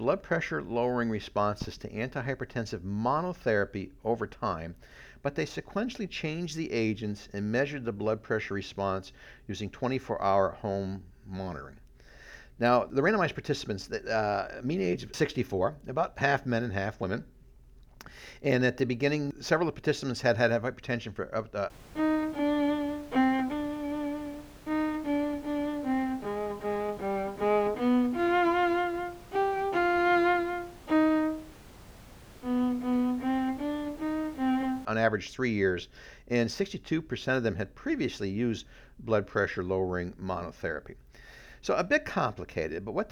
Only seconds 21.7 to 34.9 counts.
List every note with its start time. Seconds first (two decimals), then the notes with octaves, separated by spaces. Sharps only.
21.96 D#4
22.35 D4
23.12 C4
23.51 D4
24.68 D#4
25.06 D4
25.45 D4
25.84 C4
26.23 G#3
26.62 G#3
27.00 G3
27.39 G#3
27.78 B3
28.16 F4
29.33 G4
29.72 F4
30.88 D#4
32.44 B3
32.82 B3
33.21 C4
33.60 D4
33.99 D#4
34.37 C4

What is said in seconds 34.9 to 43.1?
on average three years, and 62% of them had previously used blood pressure lowering monotherapy. So a bit complicated, but what